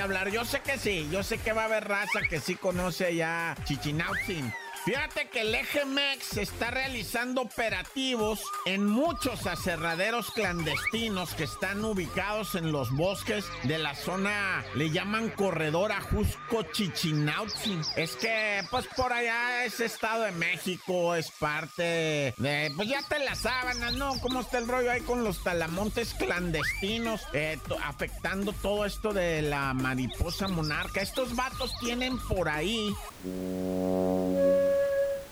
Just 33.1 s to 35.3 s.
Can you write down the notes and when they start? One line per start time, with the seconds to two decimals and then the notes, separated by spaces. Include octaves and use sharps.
33.22 F#2
34.33 C#5